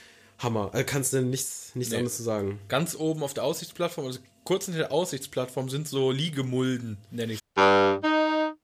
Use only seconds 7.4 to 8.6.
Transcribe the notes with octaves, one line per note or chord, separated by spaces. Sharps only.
G2
D#4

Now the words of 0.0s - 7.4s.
Hammer. Also kannst du nichts, nichts Nee. anderes zu sagen. ganz oben auf der Aussichtsplattform, also kurz hinter der Aussichtsplattform sind so Liegemulden, nenne ich